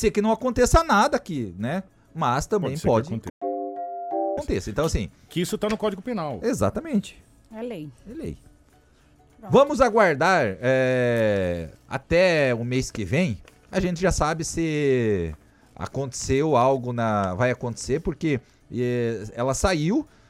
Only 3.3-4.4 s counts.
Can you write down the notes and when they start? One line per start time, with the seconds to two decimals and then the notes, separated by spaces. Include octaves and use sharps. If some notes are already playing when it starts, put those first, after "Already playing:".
3.41 D4 G4 C5 F5
3.76 F5
4.11 E4 G4 D5 G5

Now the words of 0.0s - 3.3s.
ser que não aconteça nada aqui, né? Mas também pode, pode que aconteça.